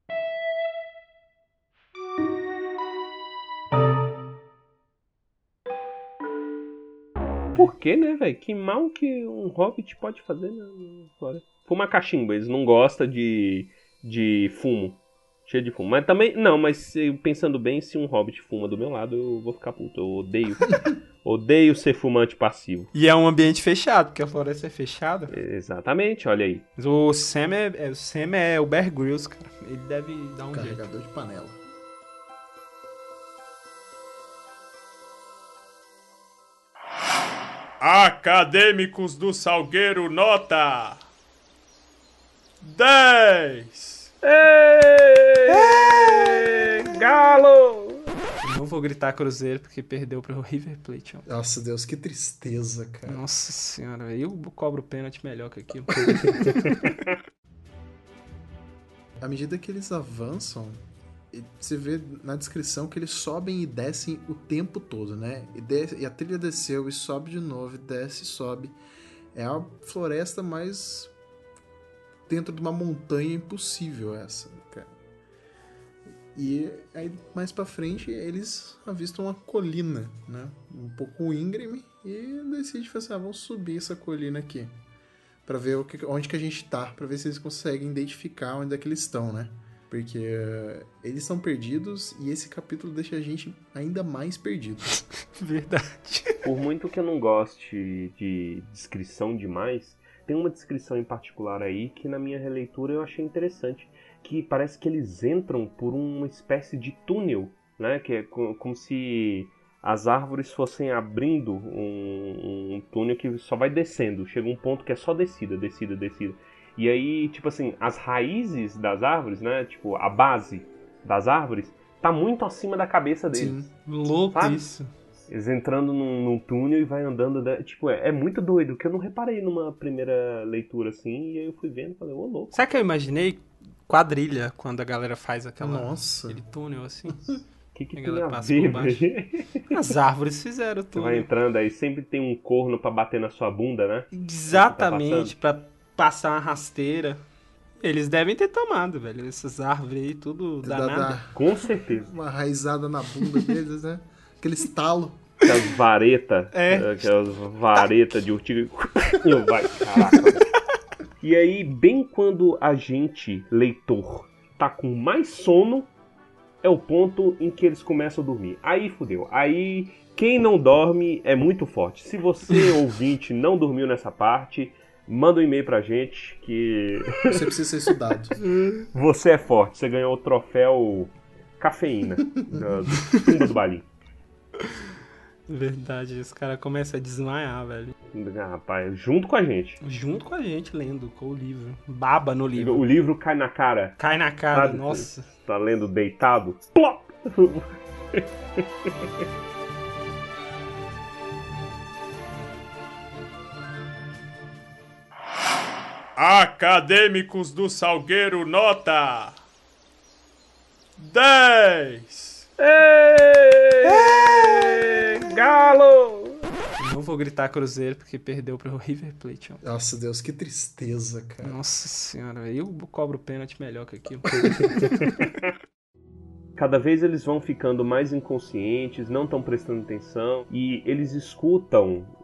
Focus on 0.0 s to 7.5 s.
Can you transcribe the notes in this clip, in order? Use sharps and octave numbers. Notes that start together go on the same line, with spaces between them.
E5
F#4 D6
D#4 A#6
B5
C3 A4 D5 A#5 D#6
B4 G5
D4 A4
C#2